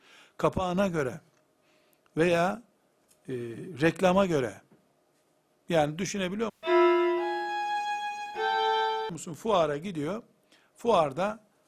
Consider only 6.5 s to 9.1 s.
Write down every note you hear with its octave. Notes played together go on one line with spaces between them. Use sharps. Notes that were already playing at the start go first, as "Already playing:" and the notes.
E4 F4
G#5
A4 G5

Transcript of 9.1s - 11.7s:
musun? Fuara gidiyor. Fuarda